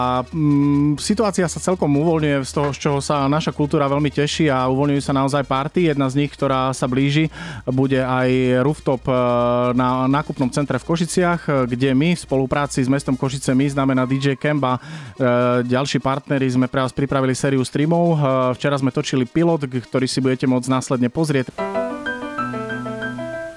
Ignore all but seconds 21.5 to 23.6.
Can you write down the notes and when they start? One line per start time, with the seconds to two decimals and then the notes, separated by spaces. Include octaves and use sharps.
21.58 G3 E5
21.74 B3 E5
21.90 D4
22.06 B3 G6
22.22 D4
22.38 B2 E6
22.53 A3
22.69 B2 G6
22.86 A3
23.01 B2 G6
23.18 E4
23.33 E4